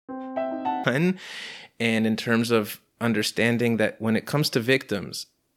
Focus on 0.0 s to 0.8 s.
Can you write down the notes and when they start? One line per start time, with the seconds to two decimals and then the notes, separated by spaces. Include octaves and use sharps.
0.09 C4
0.36 E5 G5
0.51 D#4
0.65 F#5 A5